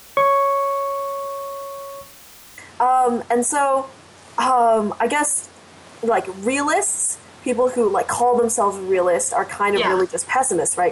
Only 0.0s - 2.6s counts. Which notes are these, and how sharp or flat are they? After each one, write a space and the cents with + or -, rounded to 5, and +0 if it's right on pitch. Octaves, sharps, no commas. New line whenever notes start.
C#5 +0 C#6 +0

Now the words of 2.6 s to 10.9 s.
um, and so um, I guess like realists, people who like call themselves realists, are kind of Yeah. really just pessimists, right?